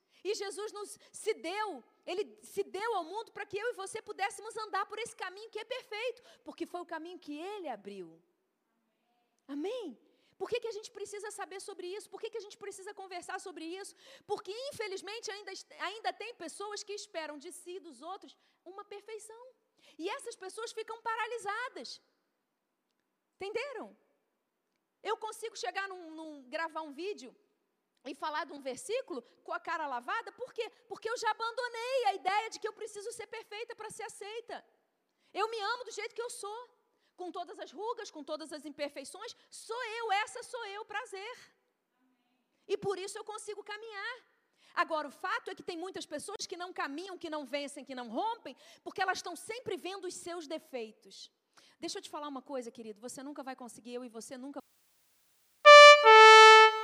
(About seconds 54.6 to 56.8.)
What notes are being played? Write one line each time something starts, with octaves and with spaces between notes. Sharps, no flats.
D5
A4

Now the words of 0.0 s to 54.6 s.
E Jesus nos se deu, ele se deu ao mundo para que eu e você pudéssemos andar por esse caminho que é perfeito, porque foi o caminho que ele abriu. Amém? Por que, que a gente precisa saber sobre isso? Por que, que a gente precisa conversar sobre isso? Porque, infelizmente, ainda, ainda tem pessoas que esperam de si e dos outros uma perfeição. E essas pessoas ficam paralisadas. Entenderam? Eu consigo chegar num, num gravar um vídeo e falar de um versículo com a cara lavada, por quê? Porque eu já abandonei a ideia de que eu preciso ser perfeita para ser aceita. Eu me amo do jeito que eu sou, com todas as rugas, com todas as imperfeições, sou eu, essa sou eu, prazer. E por isso eu consigo caminhar. Agora, o fato é que tem muitas pessoas que não caminham, que não vencem, que não rompem, porque elas estão sempre vendo os seus defeitos. Deixa eu te falar uma coisa, querido: você nunca vai conseguir, eu e você nunca